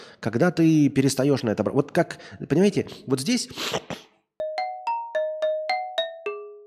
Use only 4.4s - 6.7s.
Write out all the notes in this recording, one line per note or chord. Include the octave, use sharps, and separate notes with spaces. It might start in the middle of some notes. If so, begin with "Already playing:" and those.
Already playing: D#5
F#5
A#5
D#5
D#5
F#5
E5
G#4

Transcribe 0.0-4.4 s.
когда ты перестаешь на это... Вот как, понимаете, вот здесь